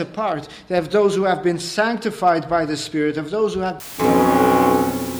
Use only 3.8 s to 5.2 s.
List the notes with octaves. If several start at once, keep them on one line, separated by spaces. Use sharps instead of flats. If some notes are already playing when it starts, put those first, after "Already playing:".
B1 F2 B2 C#4